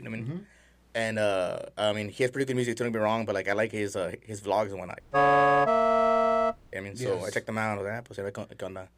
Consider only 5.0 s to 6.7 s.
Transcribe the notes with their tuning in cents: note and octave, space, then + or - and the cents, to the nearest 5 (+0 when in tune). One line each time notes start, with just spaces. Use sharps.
D3 -35 C#5 +0 D#6 +0
A#3 -15 E5 -5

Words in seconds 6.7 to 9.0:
I mean, so Yes. I checked them out. I was like, ah, pues, a ver qué onda.